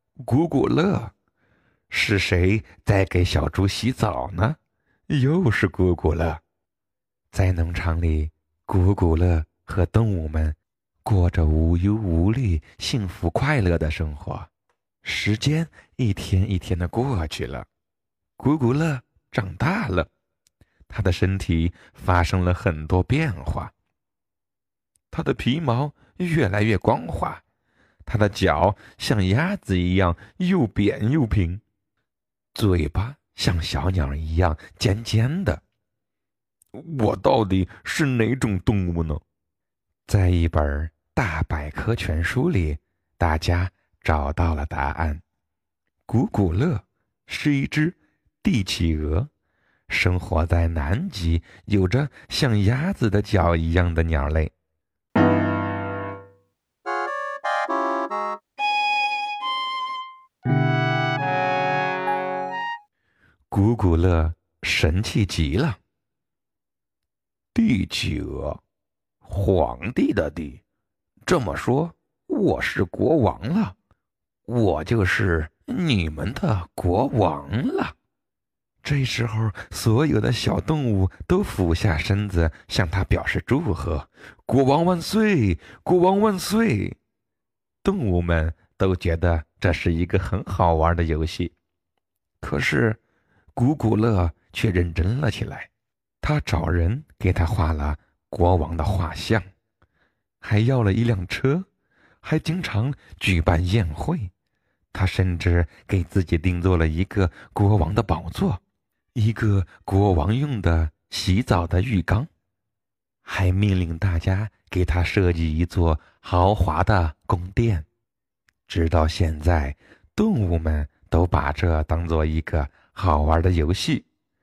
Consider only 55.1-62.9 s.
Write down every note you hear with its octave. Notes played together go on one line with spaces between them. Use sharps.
G2 E3 B3 D#4
F4 G#4 C#5 F#5 F6
C#5 D5
D5 D#5 F5 G5 G#5 C6
C#4 E4 F4 G4 C#5
G#3 F#4 G#4 A#5 E6
G#5 D#7
C6
B2 D3 E4 G4 F#5
C#3 F#3 G#5
G#5
A#5